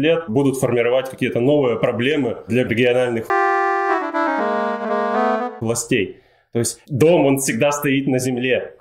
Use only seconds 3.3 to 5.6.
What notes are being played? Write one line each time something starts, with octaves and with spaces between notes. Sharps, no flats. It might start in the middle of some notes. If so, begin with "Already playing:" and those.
Already playing: F4 G4
E4 F#4
D4 E4
D4 E4
C#4 D#4
G#3 A#3
A3
G#3 A#3
A3 B3
B3